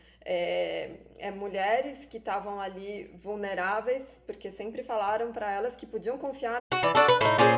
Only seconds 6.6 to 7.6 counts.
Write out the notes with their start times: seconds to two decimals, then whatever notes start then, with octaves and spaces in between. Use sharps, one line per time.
6.72 F#4
6.83 E3 D5
6.95 D4 F#4 A4
7.08 B4
7.21 A2 D#4
7.38 A#2 C#4 G#4 C5